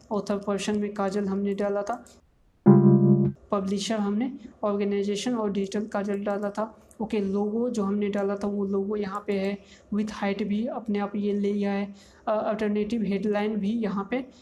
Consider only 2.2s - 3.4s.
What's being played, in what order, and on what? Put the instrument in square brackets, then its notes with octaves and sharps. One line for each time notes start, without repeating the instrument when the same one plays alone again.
[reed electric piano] C#3 G3 G#3 F4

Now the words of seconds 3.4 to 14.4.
पब्लिशर हमने ऑर्गेनाइजेशन और डिजिटल काजल डाला था। ओके लोगो जो हमने डाला था वो लोगो यहाँ पे है। विथ हाइट भी अपने आप ये ले है। अल्टरनेटिव हेडलाइन भी यहाँ पे